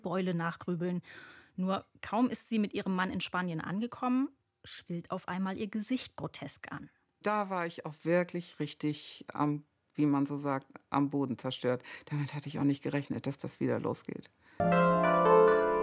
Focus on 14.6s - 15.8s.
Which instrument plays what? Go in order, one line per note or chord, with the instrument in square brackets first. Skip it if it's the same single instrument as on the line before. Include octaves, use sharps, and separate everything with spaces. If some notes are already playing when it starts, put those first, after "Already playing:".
Already playing: [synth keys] G#2 F3 G#3 D4 D5 F5
C5 E5
B4 D5
A4 C5
B4 D5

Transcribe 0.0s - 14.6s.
Beule nachgrübeln. Nur kaum ist sie mit ihrem Mann in Spanien angekommen, schwillt auf einmal ihr Gesicht grotesk an. Da war ich auch wirklich richtig am, wie man so sagt, am Boden zerstört. Damit hatte ich auch nicht gerechnet, dass das wieder losgeht.